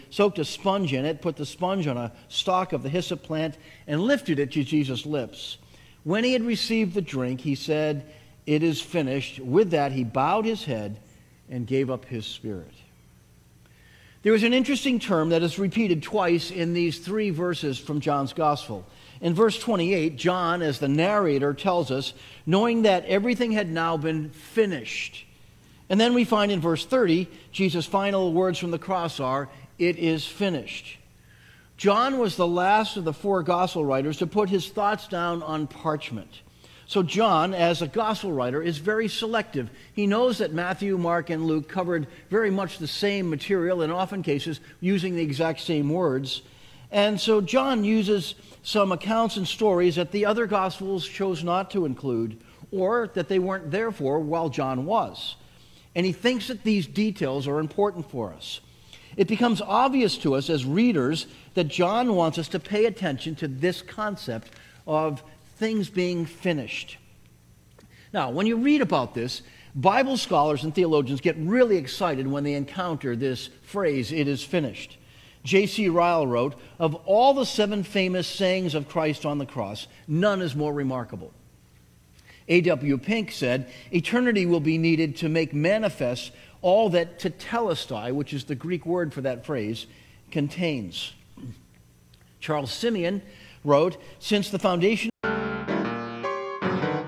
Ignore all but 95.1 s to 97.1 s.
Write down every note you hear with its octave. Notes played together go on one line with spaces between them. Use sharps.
C#2 G3 A3 A4 F6 F#6
D#3 G3 A3 C#4 E4 F4
A#2
G4 C#5 C6 C#6
G2 A#2 C#3 F3 F#3
D3 D#3 B4 F#5